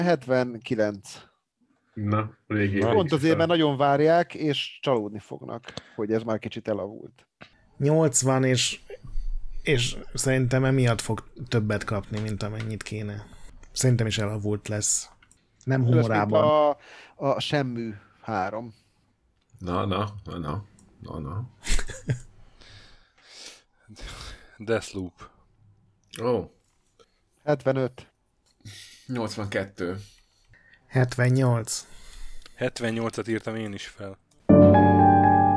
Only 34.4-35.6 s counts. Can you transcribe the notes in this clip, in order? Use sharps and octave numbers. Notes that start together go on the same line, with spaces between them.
G2 D3 F#3 A3 D5
G#5
G5
G#5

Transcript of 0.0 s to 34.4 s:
79. Na, régi Na. év Pont azért, mert nagyon várják, és csalódni fognak, hogy ez már kicsit elavult. 80, és, és szerintem emiatt fog többet kapni, mint amennyit kéne. Szerintem is elavult lesz. Nem humorában. a, a Semmű 3. Na, na, na, na, na, na. Deathloop. Ó, oh, 75. 82. 78. 78-at írtam én is fel.